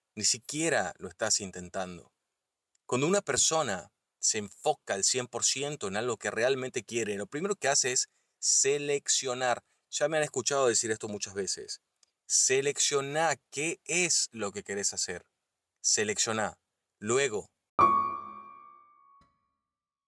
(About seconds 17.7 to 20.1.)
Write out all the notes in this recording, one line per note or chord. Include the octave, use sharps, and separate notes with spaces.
C#6 D6